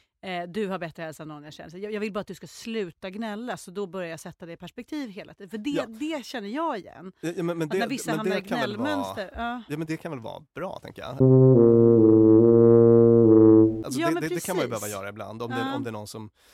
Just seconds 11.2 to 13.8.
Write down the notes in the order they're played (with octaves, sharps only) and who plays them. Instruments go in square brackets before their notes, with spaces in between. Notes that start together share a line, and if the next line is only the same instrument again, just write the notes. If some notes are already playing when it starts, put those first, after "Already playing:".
Already playing: [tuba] C3
A#2
A2
A#2
A2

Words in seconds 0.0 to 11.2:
Eh, du har bättre hälsa än någon jag känner. Jag, jag vill bara att du ska sluta gnälla, så då börjar jag sätta det i perspektiv hela tiden. För det, Ja. det känner jag igen. Ja, men, men det, när vissa men hamnar i väl vara, gnällmönster. Ja. men det kan väl vara bra tänker jag.